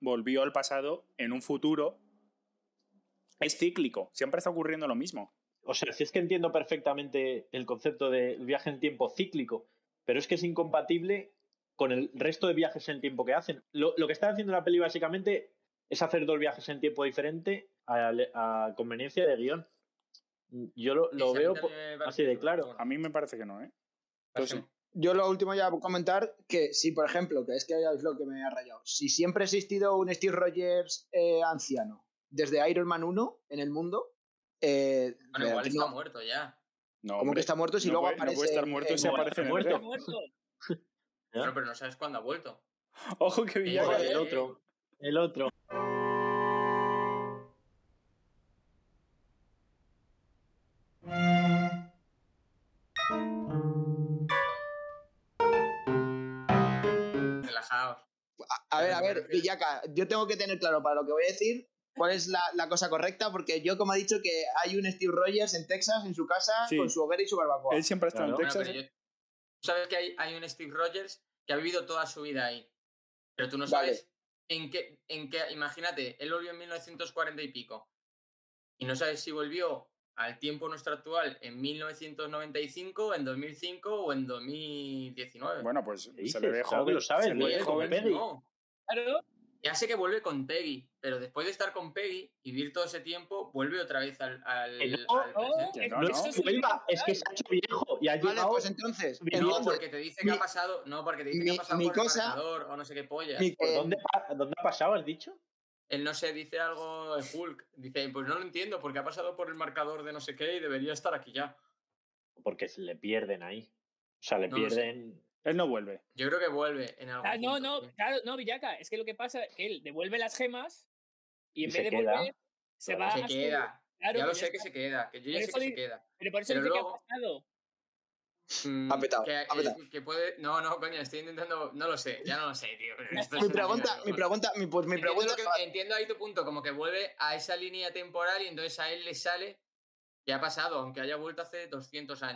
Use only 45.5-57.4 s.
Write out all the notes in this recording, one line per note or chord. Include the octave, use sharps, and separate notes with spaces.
B2 G3 G#4 C5 D5 B5
F3 F5
E5 D#6 A#6
A3 D#4 E4
D3 D#3
B4 C#5 B5 C#6 D6 A6
D5
A#4
A5
C3
C2
G#3
C#3